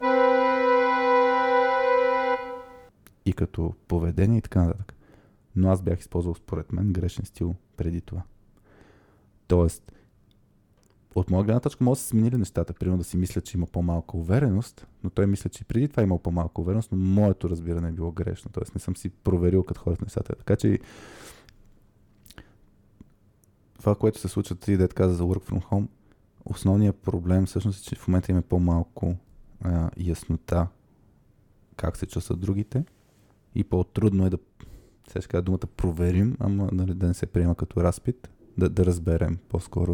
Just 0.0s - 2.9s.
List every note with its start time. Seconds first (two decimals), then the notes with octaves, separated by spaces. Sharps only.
0.01 C4 B4